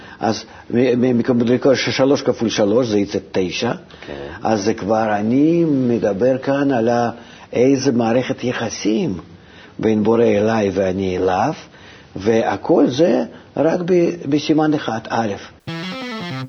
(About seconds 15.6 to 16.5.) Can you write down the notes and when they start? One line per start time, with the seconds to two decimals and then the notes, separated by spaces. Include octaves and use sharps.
15.68 E3
15.83 F#3
15.92 C4
16.02 B3
16.11 A3
16.20 F3
16.31 C3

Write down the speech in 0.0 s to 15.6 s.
אז מקומבינטוריקה שלוש כפול שלוש זה יצא תשע, כן. אז זה כבר, אני מדבר כאן על איזה מערכת יחסים בין בורא אליי ואני אליו, והכל זה רק בסימן אחד, א'.